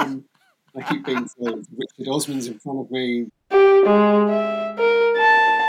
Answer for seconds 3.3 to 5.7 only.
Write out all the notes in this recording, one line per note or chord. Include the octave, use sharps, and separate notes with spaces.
G4
G#3
E5
A#4
A5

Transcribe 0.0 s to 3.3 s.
am. I keep being told Richard Osman's in front of me.